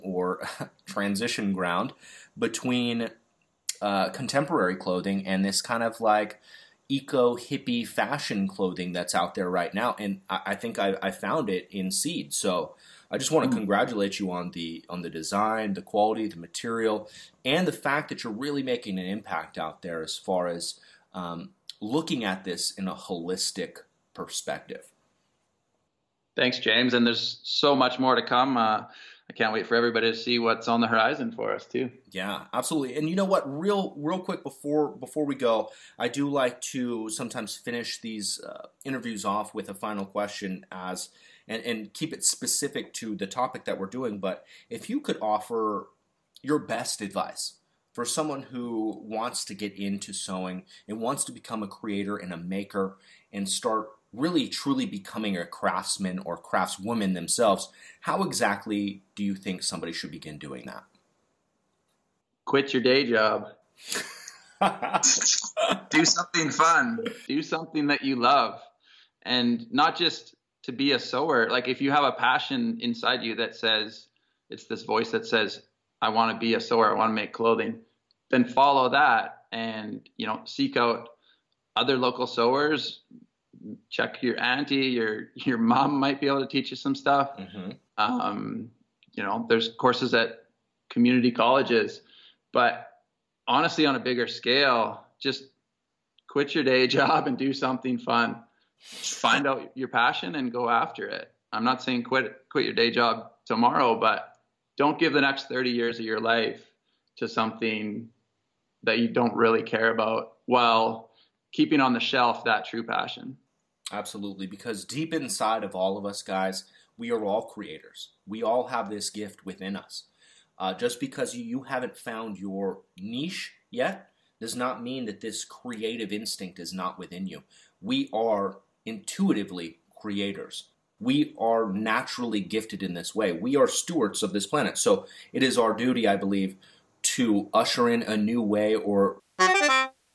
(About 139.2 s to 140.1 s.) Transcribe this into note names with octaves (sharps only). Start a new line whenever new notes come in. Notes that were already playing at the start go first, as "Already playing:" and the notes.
F#3
F#4
G4
D4
C4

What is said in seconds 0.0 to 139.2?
or transition ground between uh, contemporary clothing and this kind of like eco hippie fashion clothing that's out there right now. And I, I think I, I found it in Seed. So, I just want to congratulate you on the on the design, the quality, the material, and the fact that you're really making an impact out there as far as um, looking at this in a holistic perspective. Thanks, James. And there's so much more to come. Uh, I can't wait for everybody to see what's on the horizon for us too. Yeah, absolutely. And you know what? Real, real quick before before we go, I do like to sometimes finish these uh, interviews off with a final question as and, and keep it specific to the topic that we're doing. But if you could offer your best advice for someone who wants to get into sewing and wants to become a creator and a maker and start really truly becoming a craftsman or craftswoman themselves, how exactly do you think somebody should begin doing that? Quit your day job. Do something fun. Do something that you love. And not just to be a sewer. Like if you have a passion inside you that says, it's this voice that says, I want to be a sewer, I want to make clothing, then follow that and, you know, seek out other local sewers, check your auntie, your your mom might be able to teach you some stuff. Mm-hmm. Um, you know, there's courses at community colleges, but honestly, on a bigger scale, just quit your day job and do something fun. Find out your passion and go after it. I'm not saying quit quit your day job tomorrow, but don't give the next 30 years of your life to something that you don't really care about while keeping on the shelf that true passion. Absolutely, because deep inside of all of us, guys, we are all creators. We all have this gift within us. Uh, just because you, you haven't found your niche yet does not mean that this creative instinct is not within you. We are intuitively creators. We are naturally gifted in this way. We are stewards of this planet. So it is our duty, I believe, to usher in a new way or